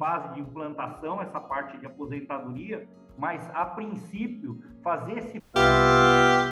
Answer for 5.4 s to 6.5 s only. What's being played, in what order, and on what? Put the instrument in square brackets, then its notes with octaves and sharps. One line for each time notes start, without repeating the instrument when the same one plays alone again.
[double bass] C2 [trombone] B3 [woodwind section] F4 E5 [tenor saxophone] G4